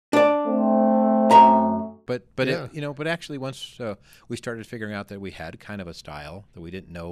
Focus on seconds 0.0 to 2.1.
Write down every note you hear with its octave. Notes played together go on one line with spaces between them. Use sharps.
D4 D5
A3 C4
F#2 E5 A#5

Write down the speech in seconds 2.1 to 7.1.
but but Yeah. it, you know, but actually, once uh, we started figuring out that we had kind of a style that we didn't know